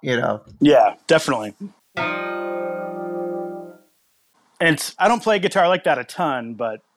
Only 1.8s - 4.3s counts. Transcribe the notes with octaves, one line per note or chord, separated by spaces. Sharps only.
F3 G3 D#4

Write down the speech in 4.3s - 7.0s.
And I don't play guitar like that a ton, but